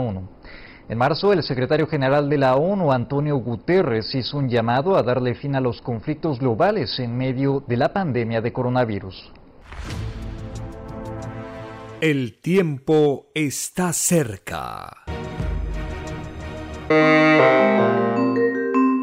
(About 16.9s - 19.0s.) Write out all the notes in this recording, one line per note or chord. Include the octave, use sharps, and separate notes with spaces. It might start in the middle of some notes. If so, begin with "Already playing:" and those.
Already playing: D#3
C4
A#4
C3 A#4
G#3
A#2 G4
A#4
C4
A#4
G4
C4